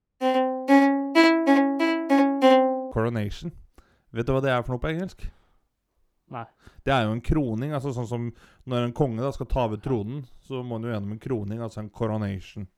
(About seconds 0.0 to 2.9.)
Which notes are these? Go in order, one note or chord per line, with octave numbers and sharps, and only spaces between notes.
C4
C#4
E4
C#4
E4
C#4
C4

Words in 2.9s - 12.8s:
coronation Vet du hva det er for noe på engelsk? Nei. Det er jo en kroning. altså Sånn som når en konge da skal ta over tronen, så må han jo gjennom en kroning, altså en coronation.